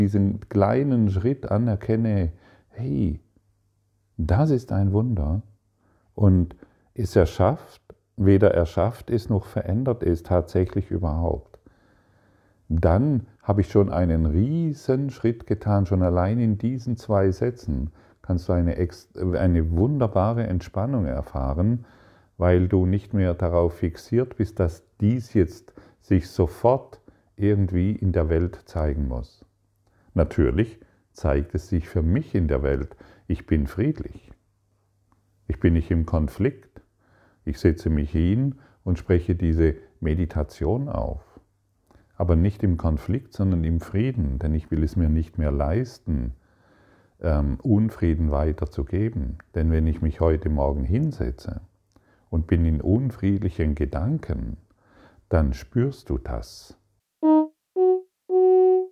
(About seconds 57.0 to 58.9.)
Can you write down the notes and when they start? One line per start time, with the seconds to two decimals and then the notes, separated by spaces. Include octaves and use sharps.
57.23 D#4
57.77 F#4
58.31 F#4